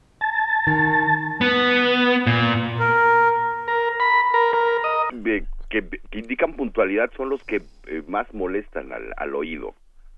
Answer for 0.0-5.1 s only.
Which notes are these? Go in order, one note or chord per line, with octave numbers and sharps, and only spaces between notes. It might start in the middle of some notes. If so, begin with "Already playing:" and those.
A5
D#3
B3
A#2
A#4
A#4
B5
A#4
A#4
D#5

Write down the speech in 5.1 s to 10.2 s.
eh, que, indican puntualidad son los que eh, más molestan al, al oído.